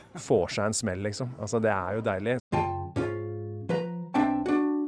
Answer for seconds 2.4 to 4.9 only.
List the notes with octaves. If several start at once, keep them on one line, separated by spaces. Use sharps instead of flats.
F#2 C#3 F4 G5 A5
G#2 C#4 F4
F3 B4 A#5
B1 C4 D4 E5 G5 A5
D4 F#4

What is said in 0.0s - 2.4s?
får seg en smell, liksom. Altså, det er jo deilig.